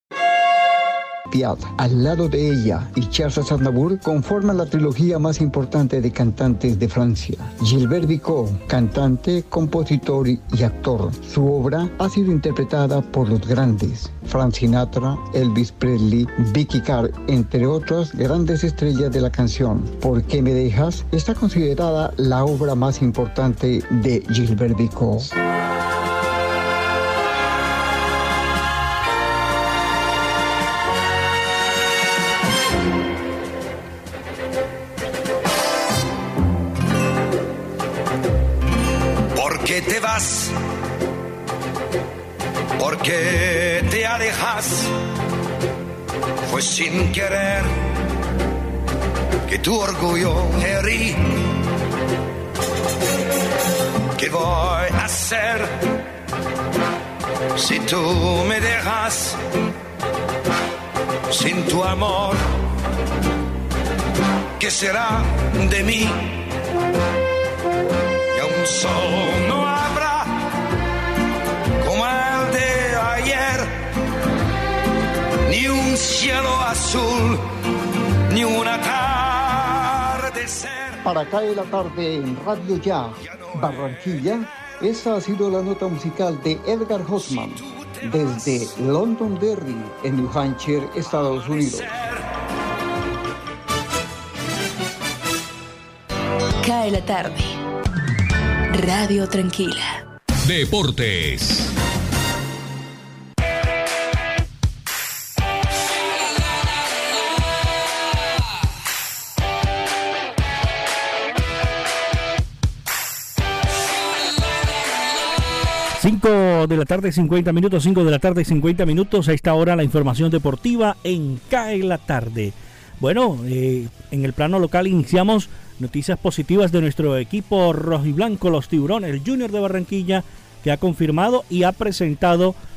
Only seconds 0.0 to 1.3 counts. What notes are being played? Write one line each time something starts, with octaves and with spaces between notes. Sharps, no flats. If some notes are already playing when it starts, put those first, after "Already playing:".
C#5 F5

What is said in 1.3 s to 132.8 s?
Piaf. Al lado de ella y Charles Aznavour conforman la trilogía más importante de cantantes de Francia. Gilbert Vico, cantante, compositor y actor. Su obra ha sido interpretada por los grandes Frank Sinatra, Elvis Presley, Vicky Carr, entre otras grandes estrellas de la canción. ¿Por qué me dejas? Está considerada la obra más importante de Gilbert Vico. ¿Por qué te vas? ¿Por qué te alejas? Fue sin querer que tu orgullo herí. ¿Qué voy a hacer si tú me dejas sin tu amor? ¿Qué será de mí? Y un sol no cielo azul, ni una atardecer. Para caer la tarde en Radio Ya, Barranquilla, esta ha sido la nota musical de Edgar Hoffman desde Londonderry, en New Hampshire, Estados Unidos. Cae la tarde. Radio Tranquila. Deportes. Cinco de la tarde, 50 minutos, 5 de la tarde, 50 minutos. A esta hora la información deportiva en CAE la tarde. Bueno, eh, en el plano local iniciamos noticias positivas de nuestro equipo rojiblanco, los tiburones, el Junior de Barranquilla, que ha confirmado y ha presentado